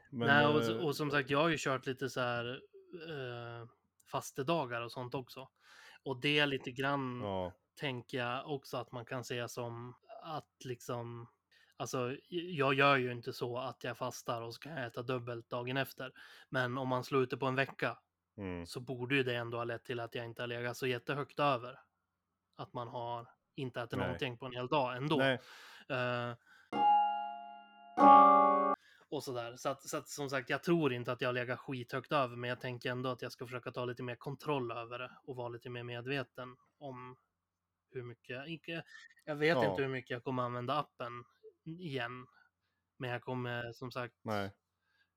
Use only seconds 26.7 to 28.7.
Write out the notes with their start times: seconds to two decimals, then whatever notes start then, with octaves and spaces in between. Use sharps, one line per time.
26.73 F5 G#5
27.97 G3 C#4 G#4 F#5